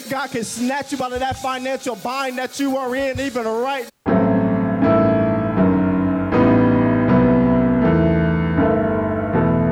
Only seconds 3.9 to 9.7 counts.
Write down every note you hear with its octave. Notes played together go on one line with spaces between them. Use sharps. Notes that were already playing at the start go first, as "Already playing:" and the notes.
A1 G2 F#3 A3 C4
A1 G2 D#3 A3 E4
G1 F#2 D#3 F#3
A1 A2 G3 B3 D#4
C2 C3 F#3 B3
E2 D#3 A3
G1 G2 D#3 A3
E2 B2 A3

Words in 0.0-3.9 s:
God can snatch you out of that financial bind that you are in even right